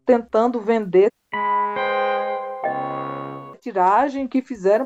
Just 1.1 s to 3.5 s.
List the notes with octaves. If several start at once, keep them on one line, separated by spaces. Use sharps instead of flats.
G#3 B5
B4 C5 G5
C#2 B3 C#5 D#5 G5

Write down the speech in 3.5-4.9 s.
tiragem que fizeram